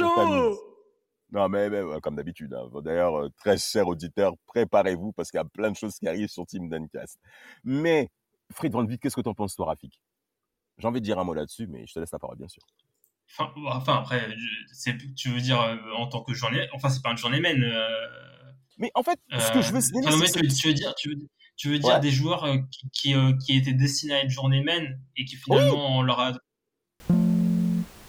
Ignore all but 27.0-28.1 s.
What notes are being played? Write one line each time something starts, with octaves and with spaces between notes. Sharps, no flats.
F3 A3